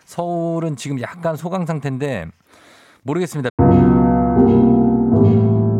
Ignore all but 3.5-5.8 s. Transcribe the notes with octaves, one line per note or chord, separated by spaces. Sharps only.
C#2 B2 F#3
C2 B2 G3 A#3
A2 E3 G3